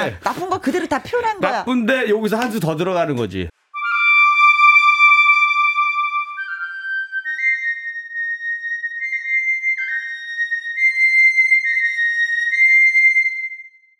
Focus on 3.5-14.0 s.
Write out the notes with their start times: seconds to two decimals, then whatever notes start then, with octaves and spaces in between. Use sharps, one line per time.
3.74 D6
3.83 F6
3.92 D6
6.37 G6
6.48 F6
6.60 G6
7.25 A#6
7.39 C7
7.52 A#6
8.13 A#6
9.00 C7
9.13 A#6
9.26 C7
9.78 G6
9.88 A#6
10.76 C7
11.64 A#6
11.73 C7
11.82 A#6
12.51 C7